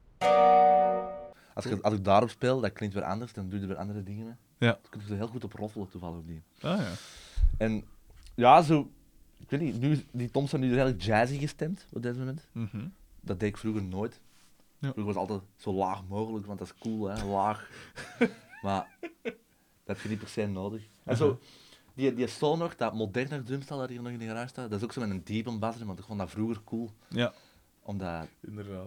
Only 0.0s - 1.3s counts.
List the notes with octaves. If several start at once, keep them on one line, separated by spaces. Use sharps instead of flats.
F#3 A#3 B3 D5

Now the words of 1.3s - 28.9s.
als, je, als ik daarop speel, dat klinkt weer anders, dan doe je er weer andere dingen mee. Ja. Dan kun je er heel goed op roffelen, toevallig op die. Ah ja. En ja, zo, ik weet niet, nu, die toms zijn nu redelijk jazzy gestemd op dit moment. Mhm. Dat deed ik vroeger nooit. Ja. Vroeger was het altijd zo laag mogelijk, want dat is cool, hè, laag. maar dat heb je niet per se nodig. En zo, die, die Sonar, dat moderne drumstel dat hier nog in de garage staat, dat is ook zo met een diepe basdrum, want ik vond dat vroeger cool. Ja, Omdat inderdaad.